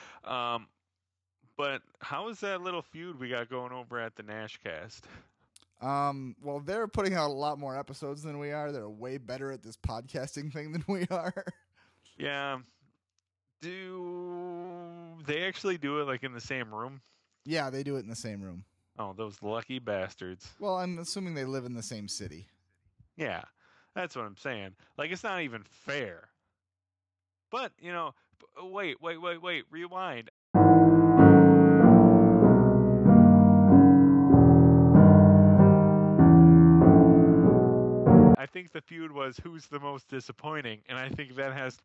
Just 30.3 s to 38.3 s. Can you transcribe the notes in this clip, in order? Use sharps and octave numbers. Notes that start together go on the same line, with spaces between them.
G#1 G#2 E3
G#2 D#3 F#3 A3 C#4
A#1 A2 F#3 A#3
C2 B2 G#3
G2 D#3 G3 A#3
G#1 F#2 C#3
E1 E2 C#3
G1 G2 D#3
G#2 D#3 G3
E2 C#3 E3
A#1 G#2 E3 A3 C#4
B1 B2 G#3
F1 D#2 D3 F#3 A#3